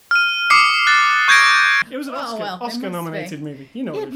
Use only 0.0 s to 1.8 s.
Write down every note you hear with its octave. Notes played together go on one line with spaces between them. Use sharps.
F6 D#7
D6 D#6 F6 C7 C#7
F#6 A6
C#6 G6 G#6 A#6 D7